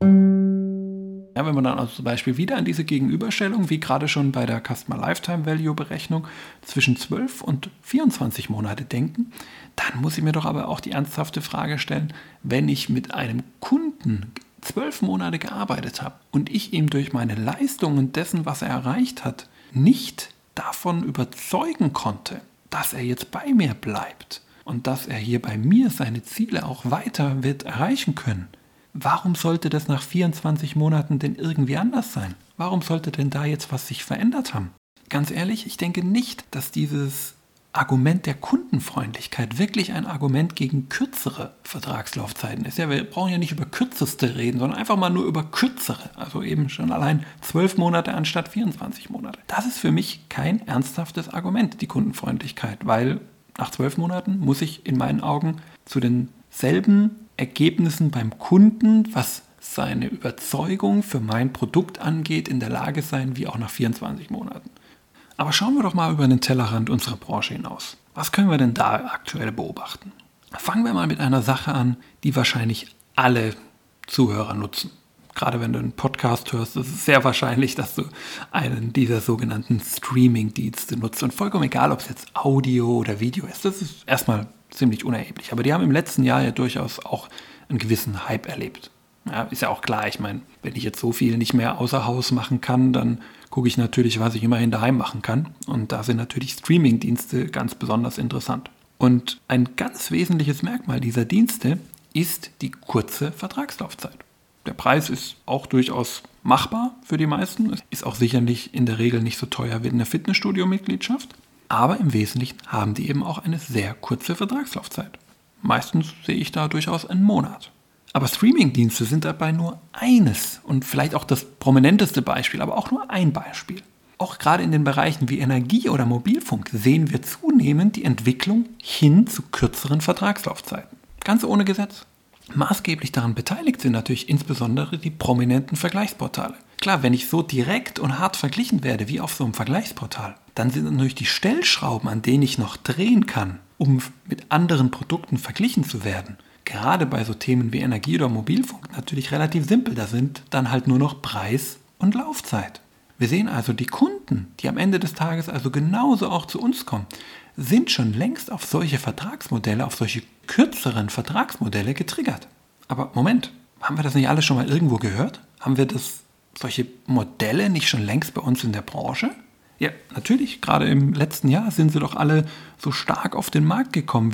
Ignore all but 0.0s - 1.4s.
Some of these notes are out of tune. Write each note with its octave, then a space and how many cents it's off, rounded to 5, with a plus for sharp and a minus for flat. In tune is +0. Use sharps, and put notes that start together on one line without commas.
G3 -30